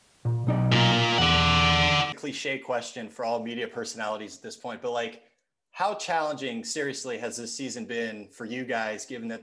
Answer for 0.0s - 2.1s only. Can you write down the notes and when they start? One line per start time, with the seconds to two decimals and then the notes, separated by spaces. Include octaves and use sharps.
0.25 A#2
0.47 B1 D#4 D5
0.72 A#2 A#3
0.91 A#4
1.18 E2 D5 F#5